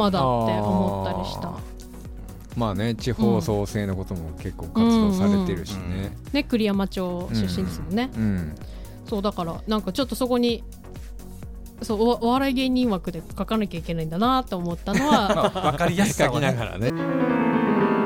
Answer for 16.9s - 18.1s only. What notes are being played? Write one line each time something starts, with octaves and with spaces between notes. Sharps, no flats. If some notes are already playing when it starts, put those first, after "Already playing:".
Already playing: E3
C#4
C4
B3
A#3
A3
A3
G#3
G3
G#3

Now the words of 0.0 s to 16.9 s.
まだって思ったりした。まあね地方創生のことも結構活動されてるしね。ね、栗山町出身ですもんね、うん。そうだからなんかちょっとそこにそうおお笑い芸人枠で書かなきゃいけないんだなと思ったのは、 まあ分かりやすさ書きながらね。